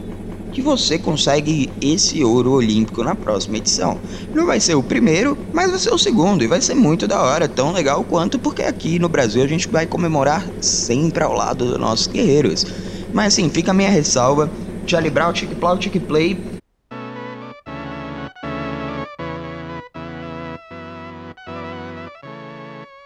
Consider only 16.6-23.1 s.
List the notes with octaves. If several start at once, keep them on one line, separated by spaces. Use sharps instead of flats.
B2 A3 C#4 E5
B4
D5
D2 C#3 E3 A3 C#4 E5
F#5
E5
F#5
F#5
D2 C#3 E3 A3 C#4 E5
E5
D5
C#5
D5
E2 C#3 E3 B3 C#5
C#5
B4
E2 C#3 E3 B3 E5
F#5
E5
F#2 E3 B3
F#5
F#2 E3 B3 E5
D5
E5
F#5
E5
D5
E5
C#3 E3 A3 C#5